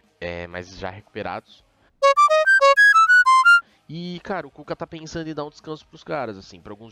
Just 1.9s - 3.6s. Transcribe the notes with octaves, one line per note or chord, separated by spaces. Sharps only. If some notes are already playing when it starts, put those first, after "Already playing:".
C#5
D6
D#5
G6
C#5
G#6
E6
F#6
C6
F6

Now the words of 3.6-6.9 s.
E, cara, o Cuca tá pensando em dar um descanso pros caras, assim, para alguns